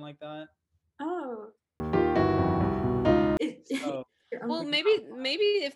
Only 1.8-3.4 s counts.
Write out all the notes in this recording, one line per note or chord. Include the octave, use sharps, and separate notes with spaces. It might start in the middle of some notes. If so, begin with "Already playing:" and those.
Already playing: D#2
D#3 F4 G4
G1 E4 F#4
F2
C2
B2
C#2 D#4 F4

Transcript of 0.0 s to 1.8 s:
like that. Oh,